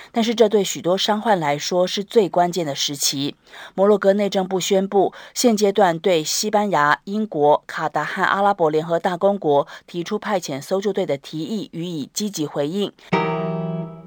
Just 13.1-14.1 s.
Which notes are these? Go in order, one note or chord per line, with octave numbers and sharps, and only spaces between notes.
E3 F#3 D#4 E4 G4 A#4